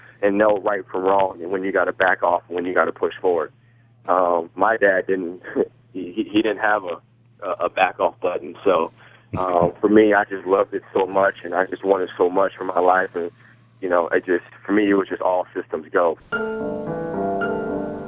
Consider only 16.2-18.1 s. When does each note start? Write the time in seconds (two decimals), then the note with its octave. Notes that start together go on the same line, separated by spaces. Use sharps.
16.32 A3 F6
16.60 G1
16.87 E3
17.14 G2
17.41 A3 F6
17.68 G1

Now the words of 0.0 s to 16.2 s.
and know right from wrong and when you got to back off and when you got to push forward. Um, my dad didn't he, he didn't have a a back off button. So um, for me, I just loved it so much, and I just wanted so much for my life, and you know, it just for me, it was just all systems go.